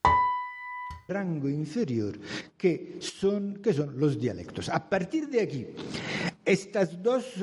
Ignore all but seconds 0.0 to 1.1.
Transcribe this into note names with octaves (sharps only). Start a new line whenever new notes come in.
B5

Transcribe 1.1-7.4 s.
rango inferior, que son, que son los dialectos. A partir de aquí, estas dos,